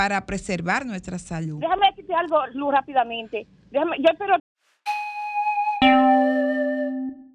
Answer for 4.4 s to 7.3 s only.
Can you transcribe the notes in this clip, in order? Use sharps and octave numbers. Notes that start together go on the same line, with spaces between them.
G#5
C4 D5